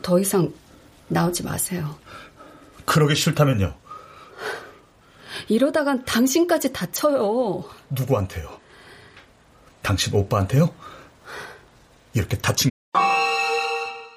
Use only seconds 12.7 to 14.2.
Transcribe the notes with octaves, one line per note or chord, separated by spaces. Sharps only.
A#4 G5 C#6 D6 E6 F6